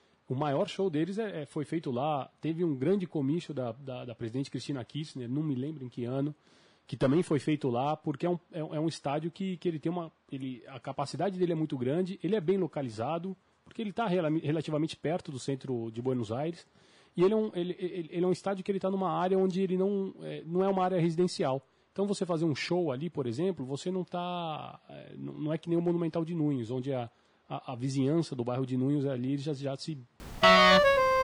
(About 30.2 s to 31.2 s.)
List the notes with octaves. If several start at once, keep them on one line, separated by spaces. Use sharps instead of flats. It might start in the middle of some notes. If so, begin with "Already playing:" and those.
F#3 E5
D#5
D5
C#5
C5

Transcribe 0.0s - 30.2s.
O maior show deles é, é- foi feito lá. Teve um grande comício da, da, da presidente Cristina Kirchner, não me lembro em que ano, que também foi feito lá, porque é um, é, é um estádio que, que ele tem uma. Ele, a capacidade dele é muito grande, ele é bem localizado, porque ele está relativamente perto do centro de Buenos Aires. E ele é um, ele, ele, ele é um estádio que ele está numa área onde ele não é, não é uma área residencial. Então você fazer um show ali, por exemplo, você não está. não não é que nem o Monumental de Nunes, onde a, a, a vizinhança do bairro de Nunes ali já, já se